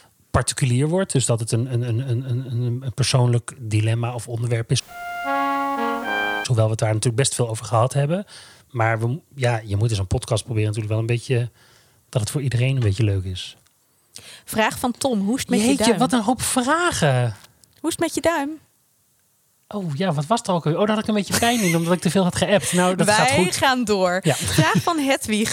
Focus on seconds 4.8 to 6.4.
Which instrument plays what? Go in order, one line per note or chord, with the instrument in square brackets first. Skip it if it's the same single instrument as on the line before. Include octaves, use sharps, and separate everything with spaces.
[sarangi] F5
[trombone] C#4
[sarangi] A#3 [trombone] C#4
[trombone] G#2 [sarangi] G5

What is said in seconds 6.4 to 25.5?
Hoewel we het daar natuurlijk best veel over gehad hebben. Maar we, ja, je moet in zo'n podcast proberen natuurlijk wel een beetje... dat het voor iedereen een beetje leuk is. Vraag van Tom. Hoe is het met je duim? wat een hoop vragen. Hoe is het met je duim? Oh ja, wat was er ook? Oh, daar had ik een beetje pijn in, omdat ik te veel had geappt. Nou, dat Wij gaat goed. gaan door. Ja. Vraag van Hedwig.